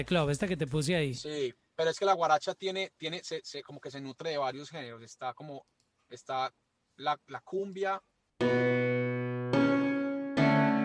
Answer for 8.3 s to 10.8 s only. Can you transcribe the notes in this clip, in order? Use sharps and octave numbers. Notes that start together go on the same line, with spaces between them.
B2
C#4 C#5
D3 A3 C#4